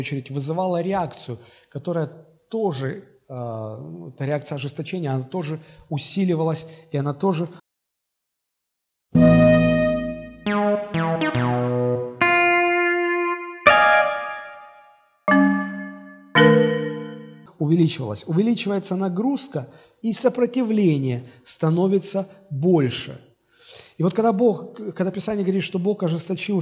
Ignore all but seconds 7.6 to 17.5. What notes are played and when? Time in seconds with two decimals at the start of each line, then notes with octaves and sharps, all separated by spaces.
9.15 A1 E3 B3 D#5
10.46 G#3
10.94 E3
11.21 D#4
11.35 B2
12.22 F4
13.67 D5 D#5 F5 G#5
15.28 G3 C#4
16.35 D#3 A3 D4 A#4 B4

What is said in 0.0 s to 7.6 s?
очередь, вызывало реакцию, которая тоже, э, эта реакция ожесточения, она тоже усиливалась и она тоже